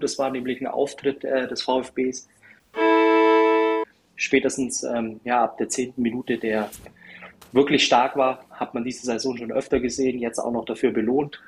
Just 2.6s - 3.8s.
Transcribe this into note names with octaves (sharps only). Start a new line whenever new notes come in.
E4 A4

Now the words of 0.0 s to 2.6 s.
Das war nämlich ein Auftritt äh, des VfBs.